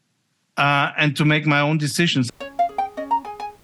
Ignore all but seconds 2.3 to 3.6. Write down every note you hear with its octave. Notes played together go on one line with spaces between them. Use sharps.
C#4 C#5
F5
G#4
G5
C#4 D#5
A#5
G#4 G#5
G#5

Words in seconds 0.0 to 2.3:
uh, and to make my own decisions.